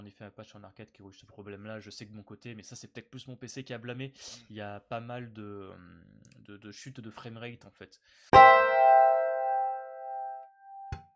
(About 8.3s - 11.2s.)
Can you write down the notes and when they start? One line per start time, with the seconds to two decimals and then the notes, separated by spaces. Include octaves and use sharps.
8.33 A#4 C5 E5 G5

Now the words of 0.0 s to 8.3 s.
effet un patch en arcade qui corrige ce problème-là. Je sais que de mon côté, mais ça c'est peut-être plus mon PC qui a blâmé. Il y a pas mal de, hum, de, de chutes de framerate en fait.